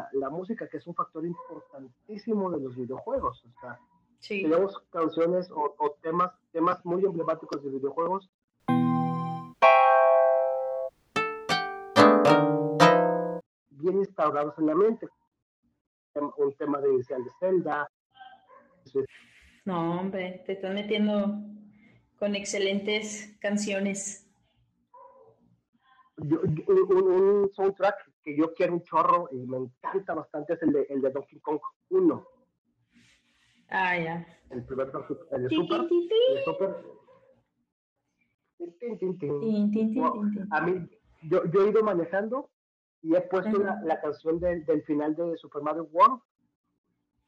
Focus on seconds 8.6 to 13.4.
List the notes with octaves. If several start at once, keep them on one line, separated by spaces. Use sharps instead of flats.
B2 E3 B3 G5 C6
C5 E5 G5 G#5 A#5 C#6
A4
G4 F#5 G5
G#3 A3 B3 D4 G5
D3 D#3 A#4
F3 D#4 E4 B4 D#5 A#5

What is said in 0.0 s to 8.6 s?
la, música, que es un factor importantísimo de los videojuegos. O sea, tenemos canciones o, temas, temas muy emblemáticos de videojuegos